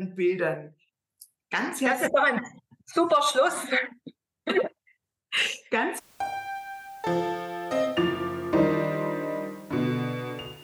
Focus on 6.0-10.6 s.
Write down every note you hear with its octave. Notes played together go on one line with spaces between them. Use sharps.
G5
F3 A4
C4 D#5
F#1 F3 D6 A6 F7
D#3 F3 G3 D4 D#4 C5
B2 D3
F7